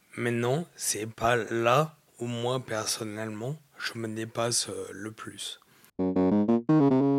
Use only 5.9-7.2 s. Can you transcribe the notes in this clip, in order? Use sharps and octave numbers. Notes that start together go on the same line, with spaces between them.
F#2
F#2
G#2
A#2
D#3
C#3
C3
C#3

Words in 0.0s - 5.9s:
Mais non, c'est pas là où moi personnellement, je me dépasse euh, le plus.